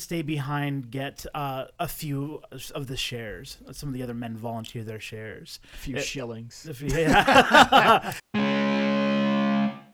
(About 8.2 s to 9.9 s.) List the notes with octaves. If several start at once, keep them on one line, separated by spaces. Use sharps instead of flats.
G#3 C#4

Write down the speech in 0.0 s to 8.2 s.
stay behind get uh, a few of the shares. Some of the other men volunteer their shares. A few It- shillings. If- yeah.